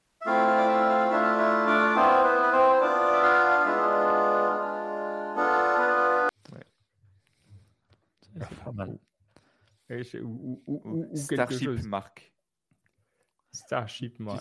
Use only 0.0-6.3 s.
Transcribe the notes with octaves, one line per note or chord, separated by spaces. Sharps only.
E5
A3 C4 E4 F4 F5
F4 F5
D5
E4 E5
F4 F5
A3 D4 E4 F4 E5
E4 E5
D4 D5
D5
B3 C4 E4 C5
B3 B4
B4
C4 C5
C5
B3 D4 F4 D5
E5
F4 F5
F5
G#3 B3 D4 E4 F4 E5
G#3 D4 F4
B3 D4 F4 A4
B3 B4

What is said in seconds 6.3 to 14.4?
ouais. C'est pas mal ou, Starship Mark. Starship Mark.